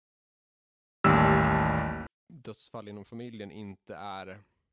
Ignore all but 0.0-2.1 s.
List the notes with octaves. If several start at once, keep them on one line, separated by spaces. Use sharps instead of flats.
A1 D#2 G3 E6